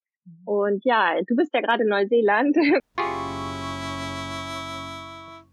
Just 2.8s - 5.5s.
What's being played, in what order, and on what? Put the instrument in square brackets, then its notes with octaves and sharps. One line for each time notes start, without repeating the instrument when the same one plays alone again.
[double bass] F#1 C#4 [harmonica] E4 [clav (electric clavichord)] F4 G4 G#4 [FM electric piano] C#6